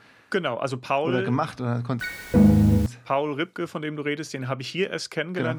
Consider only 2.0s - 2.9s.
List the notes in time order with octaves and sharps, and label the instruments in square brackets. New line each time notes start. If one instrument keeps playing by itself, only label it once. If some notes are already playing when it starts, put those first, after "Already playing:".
[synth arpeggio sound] F#6 A#6 C#7
[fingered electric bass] D#2 G#2 [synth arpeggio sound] G#3 A#3 B4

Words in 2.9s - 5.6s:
Paul Ripke, von dem du redest, den habe ich hier erst kennengelernt.